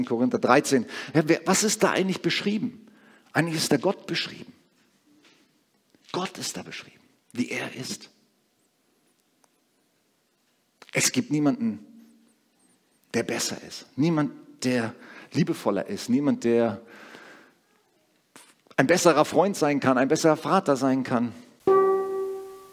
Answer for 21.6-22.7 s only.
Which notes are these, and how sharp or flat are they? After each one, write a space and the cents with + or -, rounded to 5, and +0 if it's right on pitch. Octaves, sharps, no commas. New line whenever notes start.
G4 -30